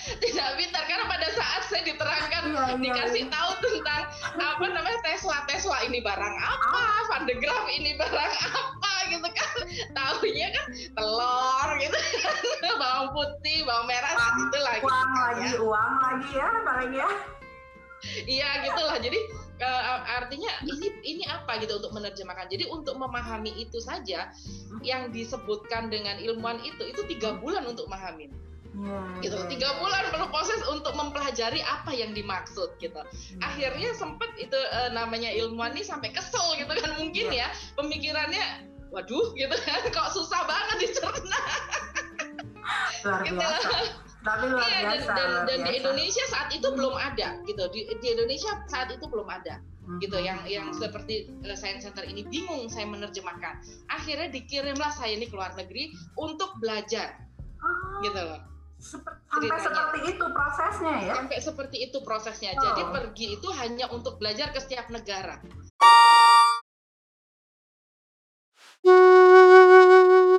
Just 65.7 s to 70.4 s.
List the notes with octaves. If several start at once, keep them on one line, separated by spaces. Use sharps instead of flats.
A#4 A#5 D6
F#4